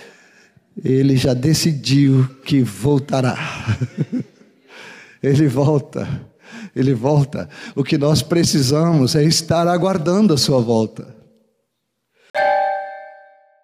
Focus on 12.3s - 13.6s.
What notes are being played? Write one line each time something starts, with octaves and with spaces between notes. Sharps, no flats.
D5 D#5 G5 G#5 G6 A6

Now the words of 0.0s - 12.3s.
Ele já decidiu que voltará. ele volta. Ele volta. O que nós precisamos é estar aguardando a sua volta.